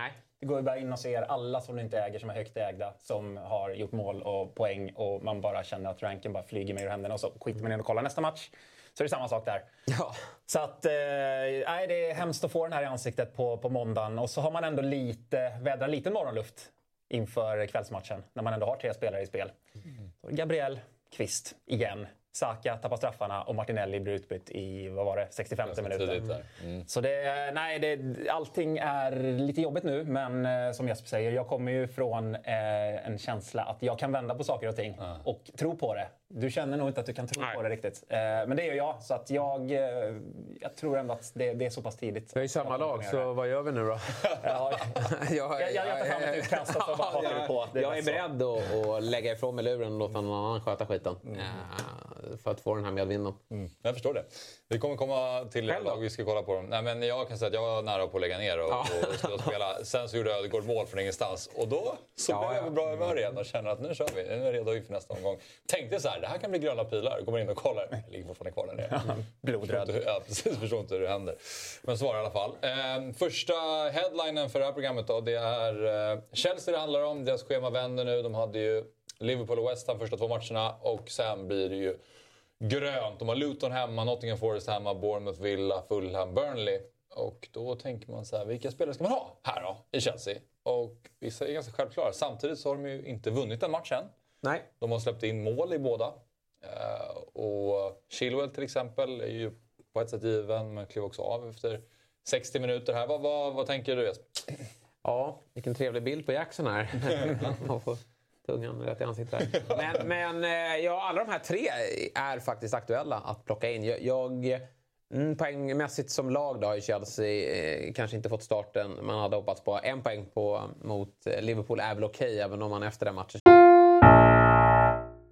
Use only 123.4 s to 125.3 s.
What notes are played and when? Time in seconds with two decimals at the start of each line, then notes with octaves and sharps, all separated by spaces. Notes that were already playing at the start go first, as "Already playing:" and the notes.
123.46 F4
124.02 A#1